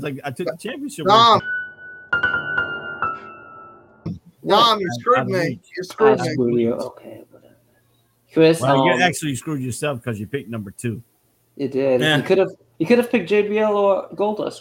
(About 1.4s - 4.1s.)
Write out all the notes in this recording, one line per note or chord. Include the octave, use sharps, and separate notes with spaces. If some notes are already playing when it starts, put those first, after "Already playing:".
Already playing: F#6
F6
F#6
F6
F6
E6